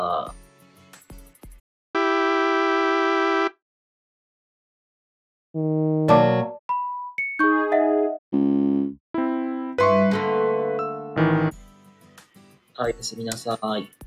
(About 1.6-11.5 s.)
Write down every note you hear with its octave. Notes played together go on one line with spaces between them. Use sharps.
E4 G4
D#3
B2 F#3 A#3 D5 A5 D6
B5
C#7
D#4 G#4 C#6 G6
D#5 E5 F#5
C#2
C4 E4
G2 E4 B4 C6 C#6
D3 A3 A#3
E6
A1 D#3 E3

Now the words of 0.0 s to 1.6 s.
は